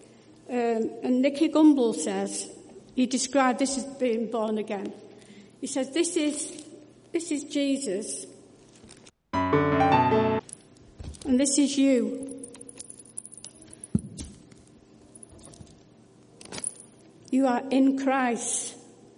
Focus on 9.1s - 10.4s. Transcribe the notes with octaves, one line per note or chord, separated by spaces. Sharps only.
F#2 B5
D3
F#2
G5
B2 A5
A3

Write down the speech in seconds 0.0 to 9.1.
um, and Nicky Gumbel says, he described this as being born again. He says, this is, this is Jesus,